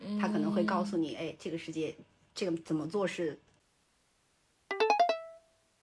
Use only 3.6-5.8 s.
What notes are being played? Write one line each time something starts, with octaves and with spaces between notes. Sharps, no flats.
G4
A4
G#5
F5
E5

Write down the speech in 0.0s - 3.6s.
他可能会告诉你，哎，这个世界这个怎么做是